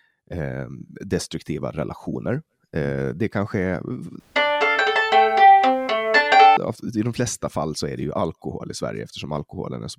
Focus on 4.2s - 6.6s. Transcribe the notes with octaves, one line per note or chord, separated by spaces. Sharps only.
D4 D5
A4 F5
G5
A4
A5
A3 G5
G4
C4
A3
D4 A5
G5
A4